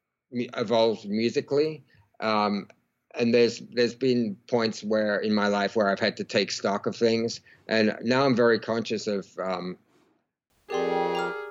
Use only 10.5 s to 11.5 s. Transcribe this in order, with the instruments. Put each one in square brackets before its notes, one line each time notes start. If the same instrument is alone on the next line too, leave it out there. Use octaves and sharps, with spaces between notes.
[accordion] F2 [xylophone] G4 D5 C6 [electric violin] G#4 [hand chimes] A#4 G5
[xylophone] A#5 D6 F6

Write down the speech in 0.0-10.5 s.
evolved musically. Um, and there's there's been points where in my life where I've had to take stock of things, and now I'm very conscious of um,